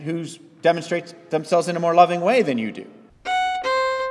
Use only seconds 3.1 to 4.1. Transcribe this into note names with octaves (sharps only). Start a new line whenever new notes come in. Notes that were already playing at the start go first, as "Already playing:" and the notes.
F#5
C5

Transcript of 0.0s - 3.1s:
Who demonstrates themselves in a more loving way than you do.